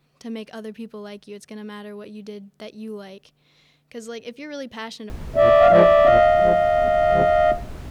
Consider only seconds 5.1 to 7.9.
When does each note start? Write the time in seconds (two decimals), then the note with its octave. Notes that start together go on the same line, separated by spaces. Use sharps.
5.36 A#2 D5 E5
5.61 F5
5.70 F3 G#3 D5 E5
6.05 A#2 D#5 F5
6.40 F3 G#3
6.75 E2
7.10 C#3 F3 G#3